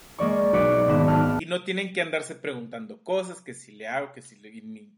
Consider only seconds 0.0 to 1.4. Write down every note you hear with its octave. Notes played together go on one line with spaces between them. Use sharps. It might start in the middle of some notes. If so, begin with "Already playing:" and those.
G#3 A#3 D5 C#6
B1 F#4 B4 D6 C#7 D7
G#1 A#3 B3 E7
A5 F6 F#6